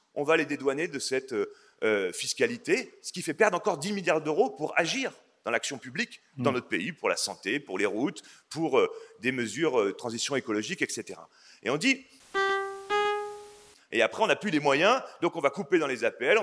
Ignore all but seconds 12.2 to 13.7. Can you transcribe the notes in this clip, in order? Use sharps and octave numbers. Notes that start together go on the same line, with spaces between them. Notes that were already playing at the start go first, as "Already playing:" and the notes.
G4
G#4